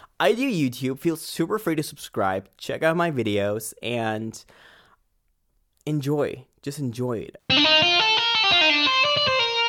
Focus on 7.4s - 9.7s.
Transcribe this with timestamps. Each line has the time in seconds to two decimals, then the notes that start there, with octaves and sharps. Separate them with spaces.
7.50 C4
7.57 D4
7.64 D#4
7.82 F4
7.99 A4
8.17 A#4
8.34 A4
8.43 G4
8.51 F4
8.61 D#4
8.69 D4
8.86 C5
9.05 D5
9.17 D5
9.27 C5
9.39 A#4